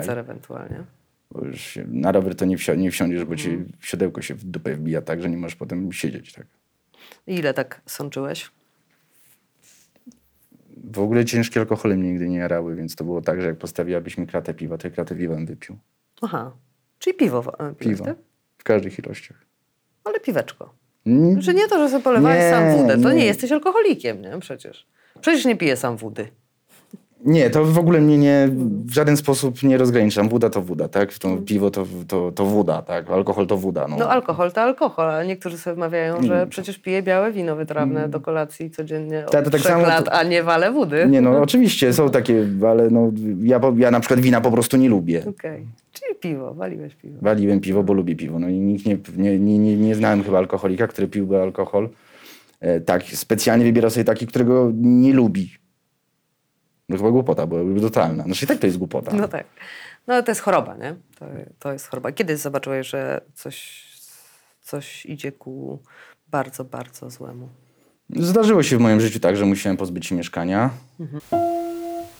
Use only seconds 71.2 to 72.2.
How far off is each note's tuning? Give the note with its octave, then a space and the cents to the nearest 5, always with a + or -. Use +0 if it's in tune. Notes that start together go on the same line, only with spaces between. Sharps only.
E4 +45 F5 -35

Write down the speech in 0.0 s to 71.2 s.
spacer ewentualnie. Bo już na rower to nie, wsi- nie wsiądziesz, bo ci Mhm. siodełko się w dupę wbija tak, że nie możesz potem siedzieć. Tak. I Ile tak sączyłeś? W ogóle ciężkie alkohole mnie nigdy nie jarały, więc to było tak, że jak postawiłabyś mi kratę piwa, to ja kratę piwa bym wypił. Aha. Czyli piwo. e, piłeś, Piwo. tak? W każdych ilościach. Ale piweczko. Mm, Że nie to, że sobie polewałeś Nie, sam wódę. To nie. nie. jesteś alkoholikiem, nie? Przecież. Przecież nie piję sam wody. Nie, to w ogóle mnie nie, w żaden sposób nie rozgraniczam. Woda to woda, tak? To piwo to, to, to woda, tak? Alkohol to woda. No. No alkohol to alkohol, ale niektórzy sobie wmawiają, że przecież pije białe wino wytrawne do kolacji codziennie od Ta- to tak samo lat, a nie wale wody. Nie, no oczywiście są takie, ale no, ja, ja na przykład wina po prostu nie lubię. Okej, czyli piwo, waliłeś piwo. Waliłem piwo, bo lubię piwo. No i nikt nie, nie, nie, nie, nie znałem chyba alkoholika, który piłby alkohol. E, tak, specjalnie wybierał sobie taki, którego nie lubi. No chyba głupota, bo totalna. Znaczy i tak to jest głupota. No tak. No ale to jest choroba, nie? To, to jest choroba. Kiedy zobaczyłeś, że coś, coś idzie ku bardzo, bardzo złemu? Zdarzyło się w moim życiu tak, że musiałem pozbyć się mieszkania.